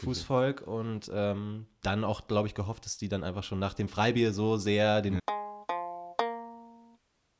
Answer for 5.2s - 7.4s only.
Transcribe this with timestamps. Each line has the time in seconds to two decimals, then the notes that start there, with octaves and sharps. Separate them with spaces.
5.28 G#3
5.69 F3
6.19 A#3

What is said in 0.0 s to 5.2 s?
Fußvolk und ähm, dann auch, glaube ich, gehofft, dass die dann einfach schon nach dem Freibier so sehr den Ja.